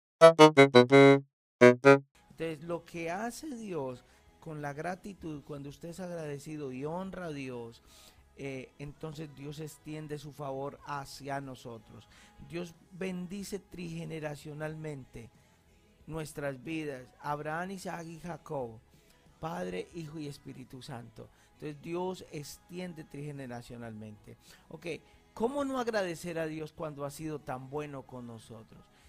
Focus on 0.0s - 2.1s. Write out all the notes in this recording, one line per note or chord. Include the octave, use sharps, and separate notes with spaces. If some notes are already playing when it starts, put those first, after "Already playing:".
E3
D#3
C#3
B2
C#3
B2
C#3